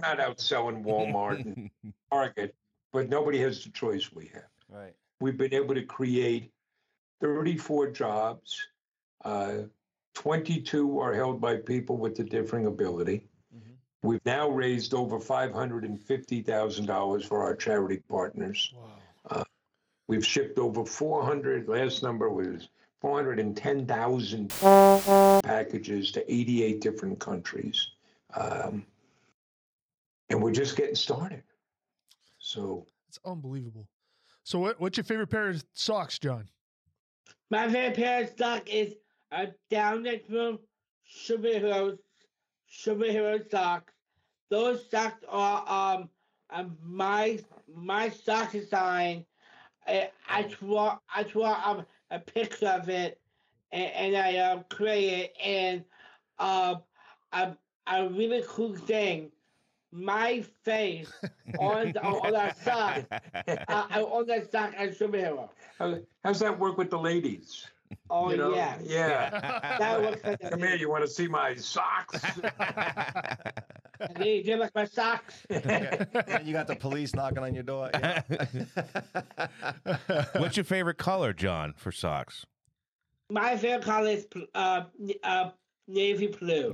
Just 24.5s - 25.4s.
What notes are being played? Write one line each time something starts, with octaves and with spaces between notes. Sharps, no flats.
G3
G3